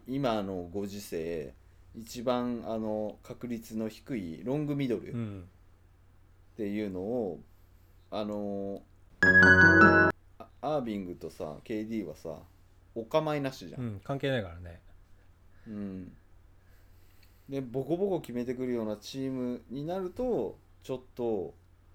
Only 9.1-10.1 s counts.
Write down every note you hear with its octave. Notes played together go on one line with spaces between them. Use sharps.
F#2 G#6
F#2 F#6
E3 F#6
G#3 E6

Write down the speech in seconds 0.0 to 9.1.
い今のご時世一番あの確率の低いロングミドルっうん。ていうのを、あの